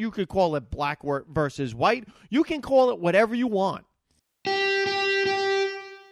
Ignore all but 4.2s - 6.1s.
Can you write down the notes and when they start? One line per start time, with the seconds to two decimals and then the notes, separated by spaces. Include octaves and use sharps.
4.47 G4
4.87 G4
5.26 G4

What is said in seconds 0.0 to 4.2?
You could call it black versus white. You can call it whatever you want.